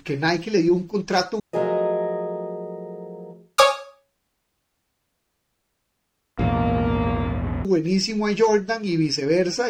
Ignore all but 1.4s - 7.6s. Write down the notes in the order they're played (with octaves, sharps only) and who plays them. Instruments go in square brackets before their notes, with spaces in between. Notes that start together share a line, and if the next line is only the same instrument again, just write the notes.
[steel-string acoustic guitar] F3 F#3 A3 G#4 A#4 D#5
[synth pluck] C#5 G#5 D6 D#6 F6
[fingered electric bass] A#1 E2 G#2 [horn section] A#3